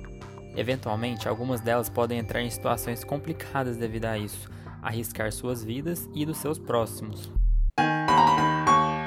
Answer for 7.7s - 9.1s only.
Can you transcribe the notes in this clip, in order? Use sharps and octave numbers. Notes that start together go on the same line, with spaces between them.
D#3 G#5
D#2 B5
A#5
B5
D#3 B5
D#2 C#6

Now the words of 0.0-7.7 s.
Eventualmente, algumas delas podem entrar em situações complicadas devido a isso, arriscar suas vidas e dos seus próximos.